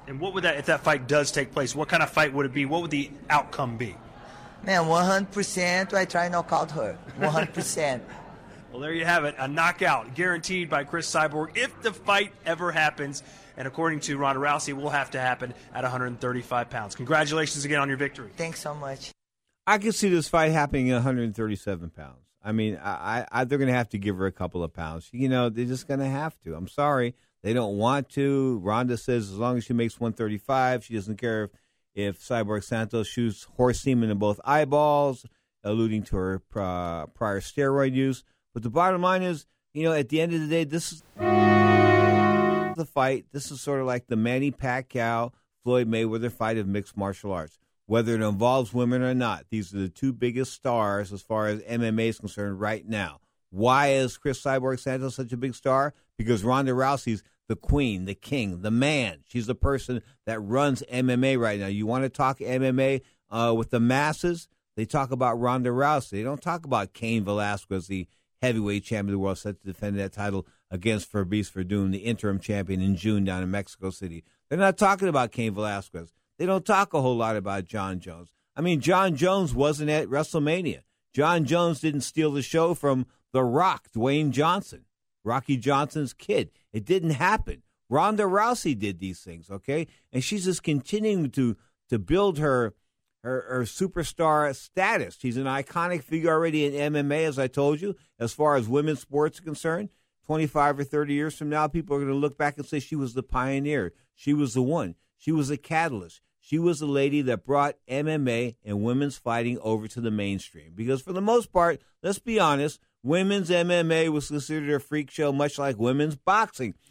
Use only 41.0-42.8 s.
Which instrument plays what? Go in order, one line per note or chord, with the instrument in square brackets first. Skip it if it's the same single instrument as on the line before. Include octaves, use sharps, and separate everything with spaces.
[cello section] G#2 D#3 F#4 [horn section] F4 D#5